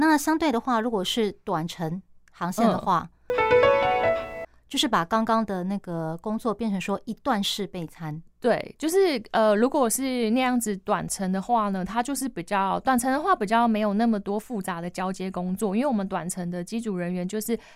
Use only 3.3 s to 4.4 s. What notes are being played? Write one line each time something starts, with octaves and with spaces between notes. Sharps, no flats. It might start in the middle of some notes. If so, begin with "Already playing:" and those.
Already playing: B4
A4
B4
C#5
F#5
E5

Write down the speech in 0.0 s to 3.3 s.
那相对的话，如果是短程航线的话，嗯、